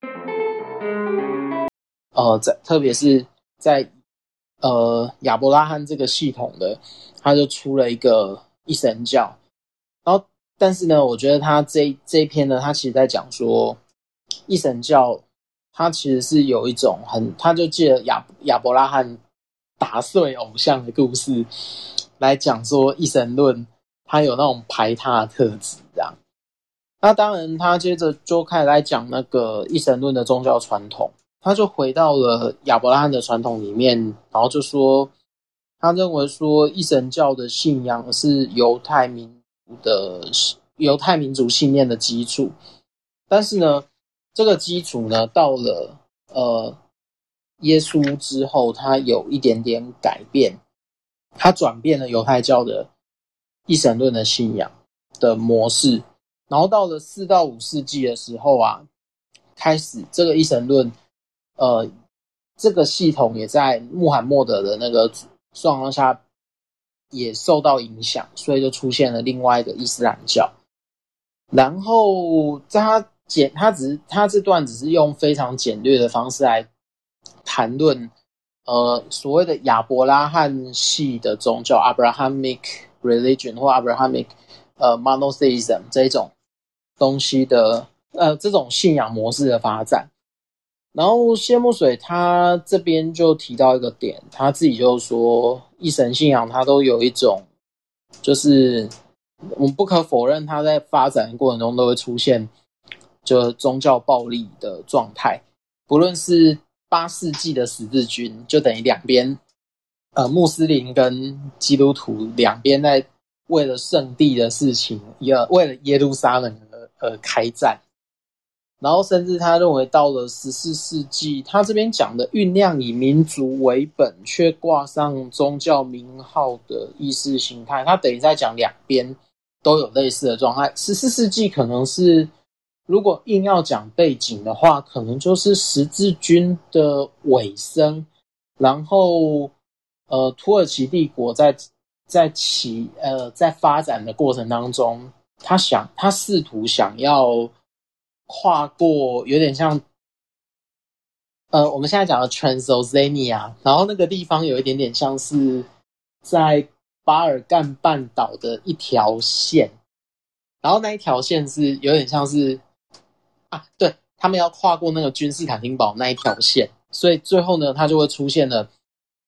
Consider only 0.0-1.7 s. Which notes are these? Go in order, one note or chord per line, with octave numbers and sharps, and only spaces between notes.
C4
F2
A4
A4
C2
G#3
G4
C#3
C#3
E4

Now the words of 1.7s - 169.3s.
呃，在特别是在呃亚伯拉罕这个系统的，他就出了一个一神教，然后但是呢，我觉得他这这一篇呢，他其实在讲说一神教，它其实是有一种很，他就借了亚亚伯拉罕打碎偶像的故事来讲说一神论。他有那种排他的特质，这样。那当然，他接着就开始来讲那个一神论的宗教传统。他就回到了亚伯拉罕的传统里面，然后就说，他认为说一神教的信仰是犹太民族的犹太民族信念的基础。但是呢，这个基础呢，到了呃耶稣之后，他有一点点改变，他转变了犹太教的。一神论的信仰的模式，然后到了四到五世纪的时候啊，开始这个一神论，呃，这个系统也在穆罕默德的那个状况下也受到影响，所以就出现了另外一个伊斯兰教。然后在他简，他只是他这段只是用非常简略的方式来谈论，呃，所谓的亚伯拉罕系的宗教 （Abrahamic）。religion 或 Abrahamic 呃 monotheism 这一种 东西的呃这种信仰模式的发展，然后谢木水他这边就提到一个点，他自己就说一神信仰他都有一种，就是我们不可否认，他在发展过程中都会出现就宗教暴力的状态，不论是八世纪的十字军，就等于两边。呃，穆斯林跟基督徒两边在为了圣地的事情，也为了耶路撒冷而而开战。然后，甚至他认为到了十四世纪，他这边讲的酝酿以民族为本却挂上宗教名号的意识形态，他等于在讲两边都有类似的状态。十四世纪可能是，如果硬要讲背景的话，可能就是十字军的尾声，然后。呃，土耳其帝国在在起呃在发展的过程当中，他想他试图想要跨过，有点像 呃我们现在讲的 Transylvania，然后那个地方有一点点像是 在巴尔干半岛的一条线，然后那一条线是有点像是啊， 对，他们要跨过那个君士坦丁堡那一条线，所以最后呢，他就会出现了。